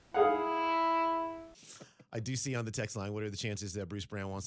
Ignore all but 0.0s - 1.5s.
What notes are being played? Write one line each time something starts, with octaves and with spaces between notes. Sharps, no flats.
E4 G#4 F5 F#5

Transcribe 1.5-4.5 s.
I do see on the text line what are the chances that Bruce Brown wants